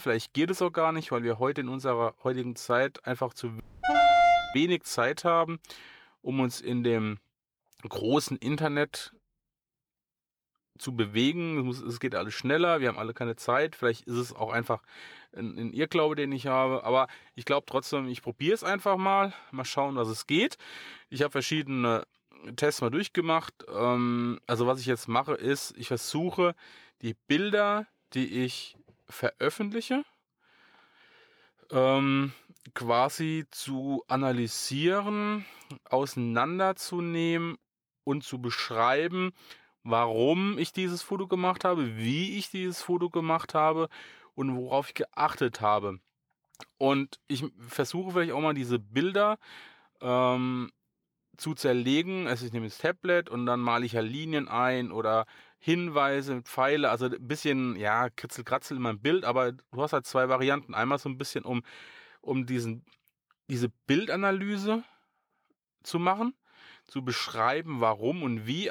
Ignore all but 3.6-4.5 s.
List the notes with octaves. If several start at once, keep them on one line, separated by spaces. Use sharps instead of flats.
F#5
D4
F5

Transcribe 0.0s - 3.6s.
Vielleicht geht es auch gar nicht, weil wir heute in unserer heutigen Zeit einfach zu